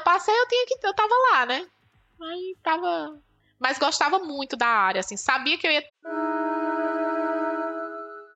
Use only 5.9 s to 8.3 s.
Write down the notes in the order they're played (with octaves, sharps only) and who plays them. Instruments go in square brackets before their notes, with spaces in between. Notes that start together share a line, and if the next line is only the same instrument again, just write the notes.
[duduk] D#4 [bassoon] E4 [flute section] G#4 E6 F#6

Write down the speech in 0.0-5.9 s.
passei, eu tinha que. Eu tava lá, né? Aí tava. Mas gostava muito da área, assim. Sabia que eu ia